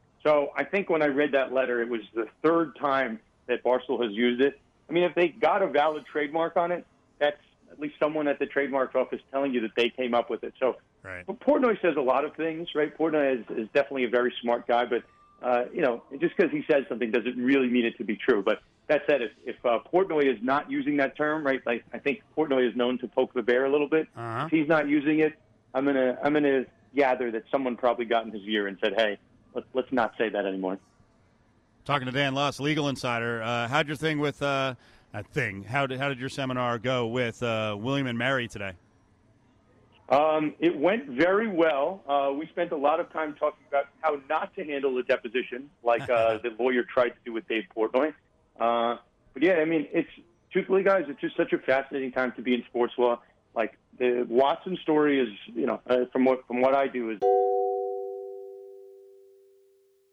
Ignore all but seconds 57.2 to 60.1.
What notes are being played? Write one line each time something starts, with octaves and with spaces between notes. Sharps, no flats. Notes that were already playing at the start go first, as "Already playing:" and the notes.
G4 B4 F#5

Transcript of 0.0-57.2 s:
So I think when I read that letter, it was the third time that Barstool has used it. I mean, if they got a valid trademark on it, that's at least someone at the trademark office telling you that they came up with it. So, right. but Portnoy says a lot of things, right? Portnoy is, is definitely a very smart guy, but uh, you know, just because he says something doesn't really mean it to be true. But that said, if, if uh, Portnoy is not using that term, right? Like I think Portnoy is known to poke the bear a little bit. Uh-huh. If he's not using it, I'm gonna I'm gonna gather that someone probably got in his ear and said, "Hey, let's let's not say that anymore." Talking to Dan Lust, Legal Insider. Uh, how'd your thing with uh, that thing? How did how did your seminar go with uh, William and Mary today? Um, it went very well. Uh, we spent a lot of time talking about how not to handle a deposition, like uh, the lawyer tried to do with Dave Portnoy. Uh, but yeah, I mean, it's truthfully, guys, it's just such a fascinating time to be in sports law. Like the Watson story is, you know, uh, from what from what I do, is